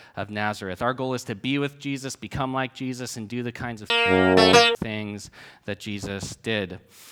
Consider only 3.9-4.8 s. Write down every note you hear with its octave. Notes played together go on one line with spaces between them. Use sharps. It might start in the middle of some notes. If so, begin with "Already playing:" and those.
Already playing: A#3
F#2
A3
A#3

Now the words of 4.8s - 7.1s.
things that Jesus did.